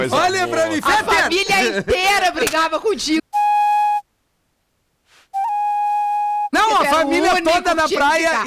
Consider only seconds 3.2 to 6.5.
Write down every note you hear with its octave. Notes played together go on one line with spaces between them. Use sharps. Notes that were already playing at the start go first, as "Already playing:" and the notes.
G#5
G5
A#5
G#5